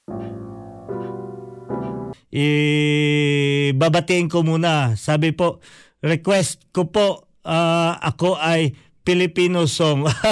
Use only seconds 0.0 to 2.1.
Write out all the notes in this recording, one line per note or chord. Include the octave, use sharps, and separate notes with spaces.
A1 G2 F3
B2 G3 B3 F4
D2 C3 E3 G3 B3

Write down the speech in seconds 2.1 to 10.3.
Ibabatiin ko muna. Sabi po, request ko po ah, ako ay Filipino song